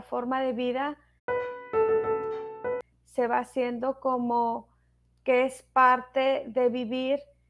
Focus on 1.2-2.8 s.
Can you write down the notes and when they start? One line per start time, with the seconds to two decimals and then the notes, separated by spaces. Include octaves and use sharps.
1.28 B4
1.73 A4
1.89 A4
2.04 A4
2.64 B4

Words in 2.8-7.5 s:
se va haciendo como que es parte de vivir